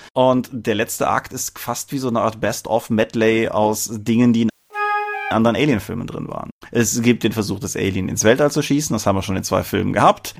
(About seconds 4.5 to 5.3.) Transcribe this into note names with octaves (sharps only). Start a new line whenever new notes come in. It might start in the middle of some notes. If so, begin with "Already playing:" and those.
G#4 G#5
G5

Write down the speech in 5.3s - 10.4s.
anderen Alien-Filmen drin waren. Es gibt den Versuch, das Alien ins Weltall zu schießen, das haben wir schon in zwei Filmen gehabt.